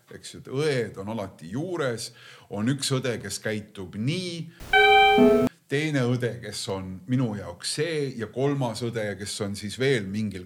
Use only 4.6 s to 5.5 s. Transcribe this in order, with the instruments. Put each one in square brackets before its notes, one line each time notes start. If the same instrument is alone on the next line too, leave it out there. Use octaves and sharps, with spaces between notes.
[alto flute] G#4 [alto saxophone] G5
[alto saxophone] A3 [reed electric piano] B3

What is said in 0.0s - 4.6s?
eks ju, et õed on alati juures, on üks õde, kes käitub nii